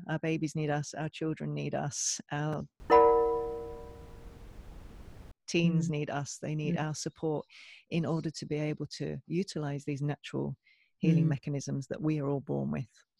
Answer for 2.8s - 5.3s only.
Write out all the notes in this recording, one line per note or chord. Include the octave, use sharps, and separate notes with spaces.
E4 A#4 D5 F#5 B5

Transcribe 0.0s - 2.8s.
Our babies need us. Our children need us. Our